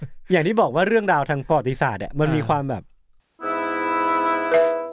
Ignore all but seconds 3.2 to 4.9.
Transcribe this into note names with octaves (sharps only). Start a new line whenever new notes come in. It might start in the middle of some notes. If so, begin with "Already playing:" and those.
G#2 B3 E4
B4 E5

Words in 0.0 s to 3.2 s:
อย่างที่บอกว่าเรื่องราวทางประวัติศาสตร์เนี่ยมันมีอ่าความแบบ